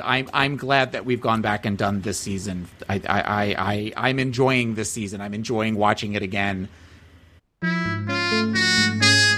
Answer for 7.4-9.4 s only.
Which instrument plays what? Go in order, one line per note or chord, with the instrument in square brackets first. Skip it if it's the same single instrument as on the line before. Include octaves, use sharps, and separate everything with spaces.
[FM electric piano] F3 [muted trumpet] E4
[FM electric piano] G#2
[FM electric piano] C#4 [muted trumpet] F4
[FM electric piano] A3
[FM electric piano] F3 [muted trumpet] F#4
[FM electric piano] G#2
[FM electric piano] C#4 [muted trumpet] G#4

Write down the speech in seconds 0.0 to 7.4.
I'm. I'm glad that we've gone back and done this season. I. I. I. I I'm enjoying this season. I'm enjoying watching it again,